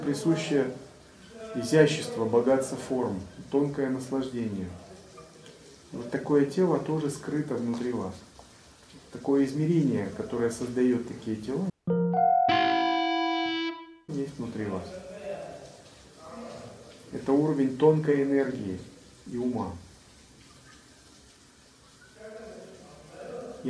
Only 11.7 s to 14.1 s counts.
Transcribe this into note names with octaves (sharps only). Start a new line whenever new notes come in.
F3 A#4
F5 F#5
E4 C6